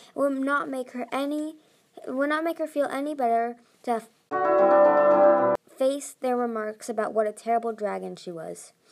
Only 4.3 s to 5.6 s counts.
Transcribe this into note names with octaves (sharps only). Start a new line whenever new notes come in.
D3 F#4
E4
G3 C4 E4
D4
D3 D4
E4
G3 C4 E4
G4
B2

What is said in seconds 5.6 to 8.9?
faced their remarks about what a terrible dragon she was.